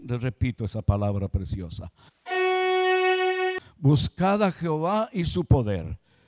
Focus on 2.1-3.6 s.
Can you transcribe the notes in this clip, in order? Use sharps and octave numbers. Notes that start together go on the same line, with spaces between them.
F#4